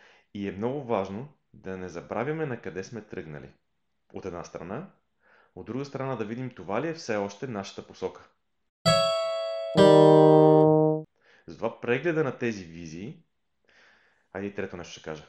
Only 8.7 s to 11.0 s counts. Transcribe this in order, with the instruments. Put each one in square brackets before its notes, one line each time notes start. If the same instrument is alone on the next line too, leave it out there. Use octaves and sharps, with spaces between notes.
[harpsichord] C#5 E5
[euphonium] D#3 [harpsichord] G3